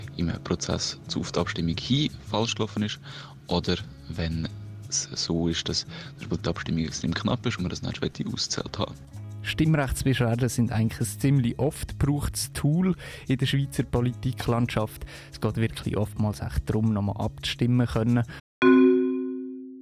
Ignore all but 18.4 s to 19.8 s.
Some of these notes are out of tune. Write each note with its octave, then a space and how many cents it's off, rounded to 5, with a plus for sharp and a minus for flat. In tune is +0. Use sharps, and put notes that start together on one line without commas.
C4 +0 F#4 +0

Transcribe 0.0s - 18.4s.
im Prozess zu auf die Abstimmung hin falsch gelaufen ist oder wenn es so ist, dass zum Beispiel die Abstimmung extrem knapp ist und man das nicht auszählt haben Stimmrechtsbeschwerden sind eigentlich ein ziemlich oft gebrauchtes Tool in der Schweizer Politiklandschaft. Es geht wirklich oftmals echt darum, nochmal abzustimmen können